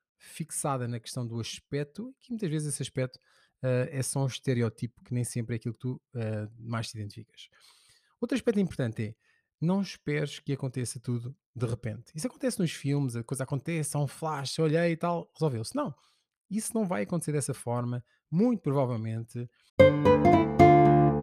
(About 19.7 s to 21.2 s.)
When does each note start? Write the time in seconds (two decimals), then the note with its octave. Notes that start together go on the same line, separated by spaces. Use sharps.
19.79 D3 C5
20.05 D2 B4
20.25 F4
20.32 D2 E4
20.59 D3 F4
20.85 D2